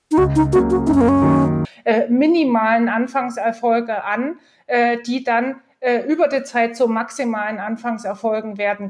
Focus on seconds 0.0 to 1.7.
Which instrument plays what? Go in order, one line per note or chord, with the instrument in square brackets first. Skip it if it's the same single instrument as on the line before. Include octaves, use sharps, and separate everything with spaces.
[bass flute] D#4
[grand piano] C#2 [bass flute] F#4
[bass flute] D#4
[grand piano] C#3 F#3 A#3 [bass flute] F#4
[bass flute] F#4
[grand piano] F#2 [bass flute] D#4
[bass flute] C#4
A#3
C#4
[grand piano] D#3 F#3 A#3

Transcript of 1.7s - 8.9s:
äh, minimalen Anfangserfolge an, äh, die dann äh, über die Zeit zu maximalen Anfangserfolgen werden